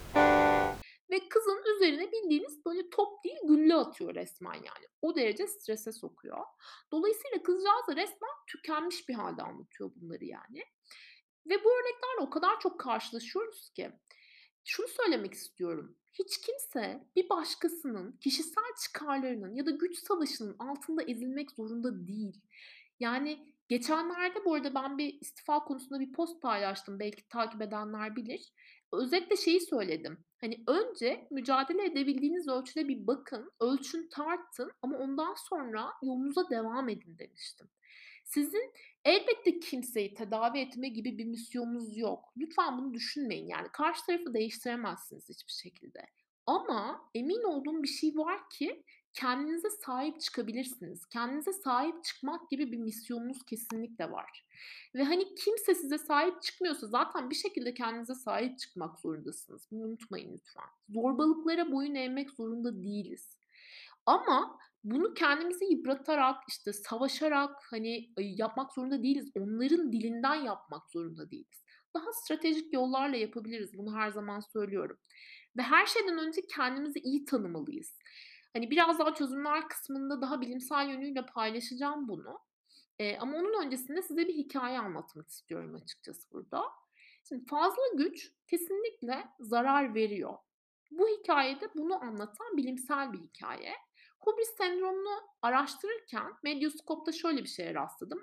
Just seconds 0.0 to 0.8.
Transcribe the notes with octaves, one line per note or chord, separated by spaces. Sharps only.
D2 G2 D4 F#5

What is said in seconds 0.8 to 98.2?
ve kızın üzerine bildiğiniz böyle top değil gülle atıyor resmen yani. O derece strese sokuyor. Dolayısıyla kızcağız da resmen tükenmiş bir hâlde anlatıyor bunları yani ve bu örneklerle o kadar çok karşılaşıyoruz ki. Şunu söylemek istiyorum. Hiç kimse bir başkasının kişisel çıkarlarının ya da güç savaşının altında ezilmek zorunda değil. Yani geçenlerde bu arada ben bir istifa konusunda bir post paylaştım. Belki takip edenler bilir. Özetle şeyi söyledim. Hani önce mücadele edebildiğiniz ölçüde bir bakın, ölçün, tartın ama ondan sonra yolunuza devam edin demiştim. Sizin elbette kimseyi tedavi etme gibi bir misyonunuz yok. Lütfen bunu düşünmeyin. Yani karşı tarafı değiştiremezsiniz hiçbir şekilde. Ama emin olduğum bir şey var ki kendinize sahip çıkabilirsiniz. Kendinize sahip çıkmak gibi bir misyonunuz kesinlikle var ve, hani, kimse size sahip çıkmıyorsa zaten bir şekilde kendinize sahip çıkmak zorundasınız. Bunu unutmayın lütfen. Zorbalıklara boyun eğmek zorunda değiliz ama bunu kendimizi yıpratarak, işte, savaşarak, hani, yapmak zorunda değiliz. Onların dilinden yapmak zorunda değiliz. Daha stratejik yollarla yapabiliriz. Bunu her zaman söylüyorum ve her şeyden önce kendimizi iyi tanımalıyız. Hani, biraz daha çözümler kısmında daha bilimsel yönüyle paylaşacağım bunu, eee, ama onun öncesinde size bir hikâye anlatmak istiyorum açıkçası burada. Şimdi fazla güç kesinlikle zarar veriyor. Bu hikâye de bunu anlatan bilimsel bir hikâye. Hubris sendromunu araştırırken Medyaskop'ta şöyle bir şeye rastladım.